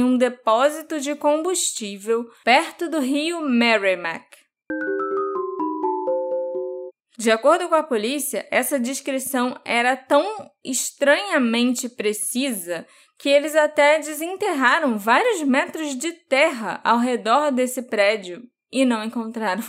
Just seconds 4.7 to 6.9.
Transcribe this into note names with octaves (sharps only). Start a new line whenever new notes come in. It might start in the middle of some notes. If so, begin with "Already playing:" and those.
Already playing: D#4 C5 G6
F#6
G4
E6
G4
D#6
F#4 C6
D#4 B5
F#4 A5
C5
C5
F#4